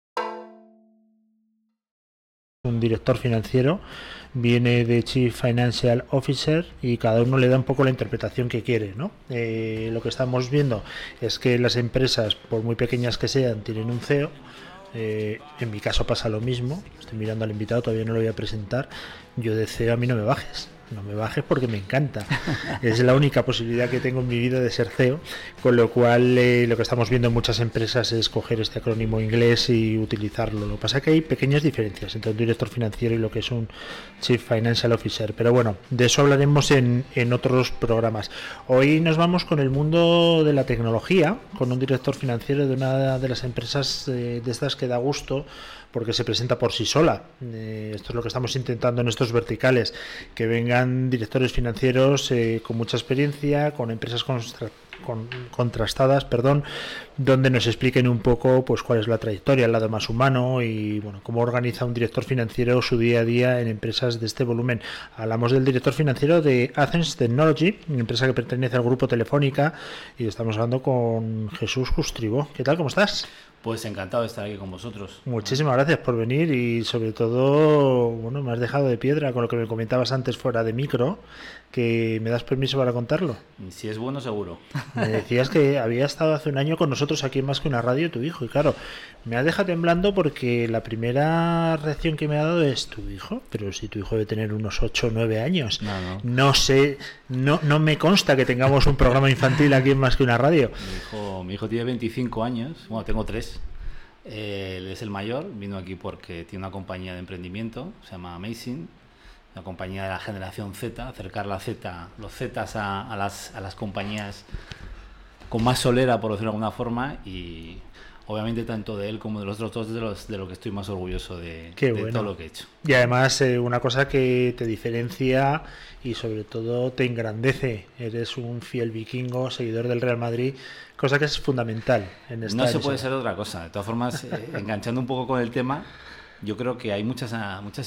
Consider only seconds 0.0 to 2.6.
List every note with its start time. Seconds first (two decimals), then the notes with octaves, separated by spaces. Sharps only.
0.17 A3 F4 B4